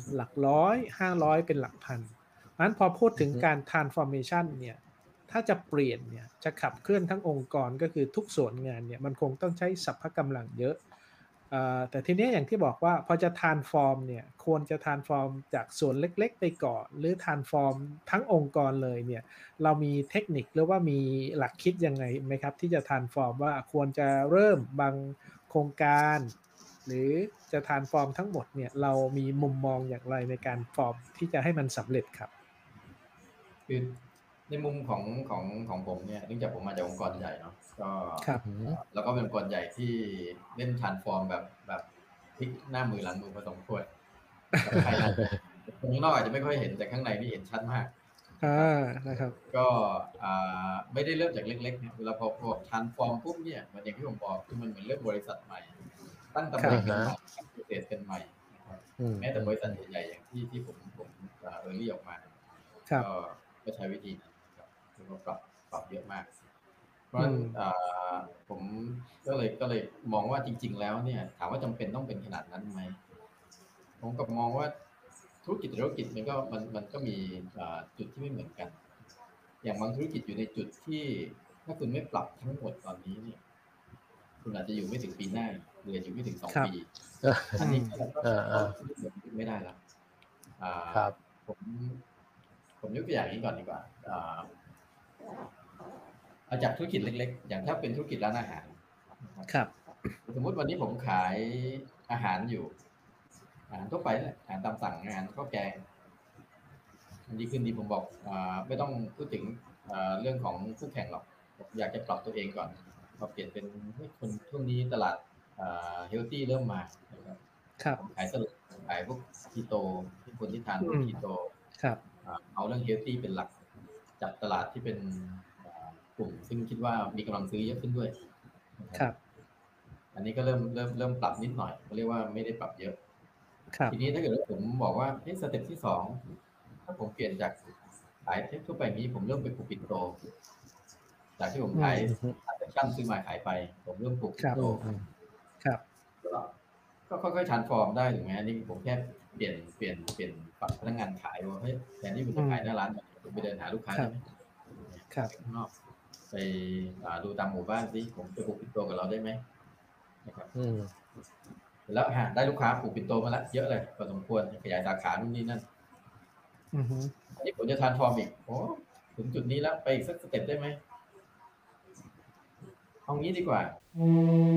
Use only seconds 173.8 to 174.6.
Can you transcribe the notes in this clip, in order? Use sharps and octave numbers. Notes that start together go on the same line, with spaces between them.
E3